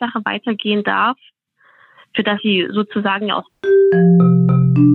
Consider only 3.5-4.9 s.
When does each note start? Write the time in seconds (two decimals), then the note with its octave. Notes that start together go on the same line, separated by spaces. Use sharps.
3.64 G4
3.92 F3
4.20 C3
4.49 C3
4.76 D4